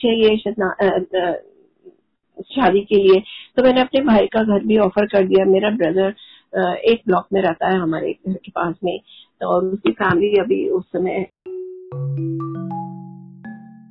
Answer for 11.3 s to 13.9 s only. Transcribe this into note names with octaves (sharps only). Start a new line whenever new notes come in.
F#4
C#3
E4
D6
F#3
G#5
A3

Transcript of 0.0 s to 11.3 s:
चाहिए शादी के लिए। तो मैंने अपने भाई का घर भी ऑफ़र कर दिया। मेरा ब्रदर एक ब्लॉक में रहता है हमारे घर के पास में। तो और उसकी फैमिली अभी उस समय